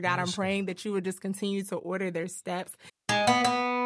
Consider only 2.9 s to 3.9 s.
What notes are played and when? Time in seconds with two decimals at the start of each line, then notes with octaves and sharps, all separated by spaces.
3.09 G#3
3.27 B3
3.44 B3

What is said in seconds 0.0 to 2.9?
God, I'm praying that you would just continue to order their steps.